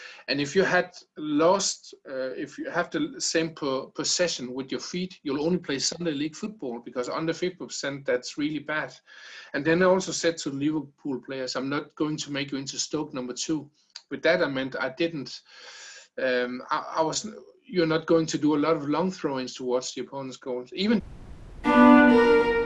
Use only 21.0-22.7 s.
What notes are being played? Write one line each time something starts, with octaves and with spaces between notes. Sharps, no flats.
B3 D4
A#4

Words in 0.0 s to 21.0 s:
And if you had lost, uh, if you have the same per possession with your feet, you'll only play Sunday league football because under 50%, that's really bad. And then I also said to Liverpool players, I'm not going to make you into Stoke number two. With that, I meant I didn't, um, I, I was you're not going to do a lot of long throw-ins towards the opponent's goals, even